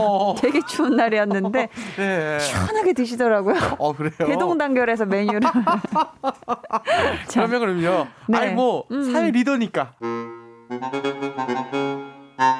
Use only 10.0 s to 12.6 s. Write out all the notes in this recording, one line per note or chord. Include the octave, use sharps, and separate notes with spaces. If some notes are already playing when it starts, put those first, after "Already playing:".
A#2
B2
C3
C#3
C#3
C#3
C3
B2
C3
C#3
C3